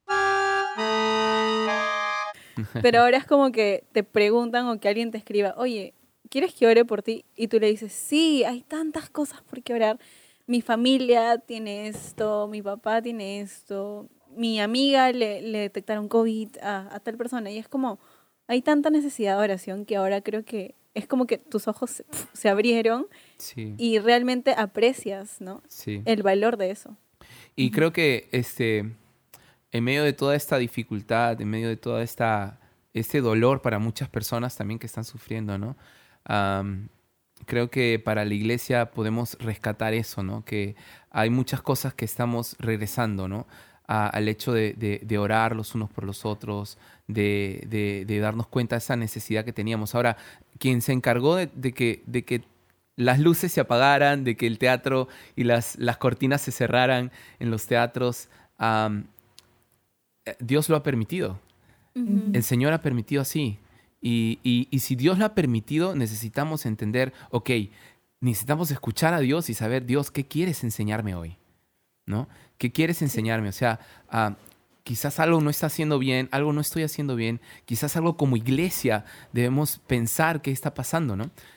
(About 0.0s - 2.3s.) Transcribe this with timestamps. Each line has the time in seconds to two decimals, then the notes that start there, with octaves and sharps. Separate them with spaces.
0.09 G4 G#5 F6
0.78 A3 A#5 B5 D#6
1.67 D#5 G#5 C6 D6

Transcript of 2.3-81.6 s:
Pero ahora es como que te preguntan o que alguien te escriba, oye, ¿quieres que ore por ti? Y tú le dices, sí, hay tantas cosas por qué orar. Mi familia tiene esto, mi papá tiene esto, mi amiga le, le detectaron COVID a, a tal persona. Y es como, hay tanta necesidad de oración que ahora creo que es como que tus ojos se, se abrieron Sí, y realmente aprecias, ¿no? sí. El valor de eso. Y creo que este, en medio de toda esta dificultad, en medio de toda esta este dolor para muchas personas también que están sufriendo, ¿no? Creo que para la iglesia podemos rescatar eso, ¿no? Que hay muchas cosas que estamos regresando, ¿no? A- al hecho de, de- de orar los unos por los otros, de, de- de darnos cuenta de esa necesidad que teníamos. Ahora, quien se encargó de, de que, de que las luces se apagaran, de que el teatro y las, las cortinas se cerraran en los teatros, eh, Dios lo ha permitido. Ujú. El Señor ha permitido así. Y, y- y si Dios lo ha permitido, necesitamos entender, ok, necesitamos escuchar a Dios y saber, Dios, ¿qué quieres enseñarme hoy? ¿No? ¿Qué quieres enseñarme? O sea, ah, quizás algo no está haciendo bien, algo no estoy haciendo bien, quizás algo como iglesia debemos pensar qué está pasando, ¿no?